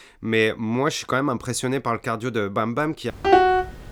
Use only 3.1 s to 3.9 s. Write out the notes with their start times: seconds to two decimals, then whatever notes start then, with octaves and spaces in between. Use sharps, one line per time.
3.25 G4
3.32 F#4